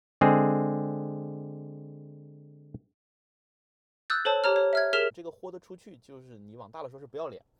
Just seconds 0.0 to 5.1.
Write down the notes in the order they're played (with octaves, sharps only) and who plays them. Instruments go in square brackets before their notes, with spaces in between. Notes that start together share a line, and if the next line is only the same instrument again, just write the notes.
[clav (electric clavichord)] D3 G#3 C4 G#4
[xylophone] D#6 E6 F#6 G6 A6
A4 C5 C#5 A5
G4 C#5 A#5 F6
C#5
E5 F6 G#6
G#4 A#4 F6 B6 E7 F7